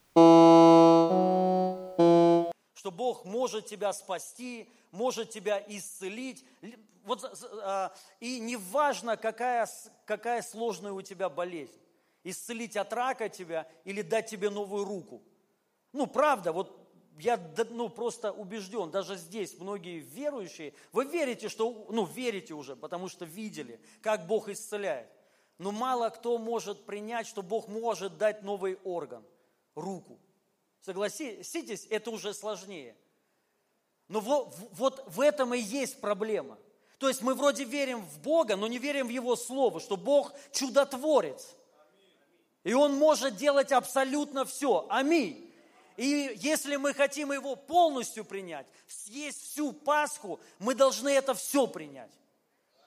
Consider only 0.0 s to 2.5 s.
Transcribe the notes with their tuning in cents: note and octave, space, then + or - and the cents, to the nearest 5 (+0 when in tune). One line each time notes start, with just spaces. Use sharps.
E3 +10
F#3 +0
F3 -45